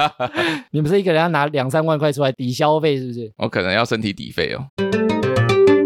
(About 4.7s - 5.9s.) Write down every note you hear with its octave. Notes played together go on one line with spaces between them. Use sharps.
G3
A3
D#4
C3
A#2
G4
D4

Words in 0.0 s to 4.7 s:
你们是一个人要拿两三万块出来抵消费，是不是？我可能要身体抵费哦。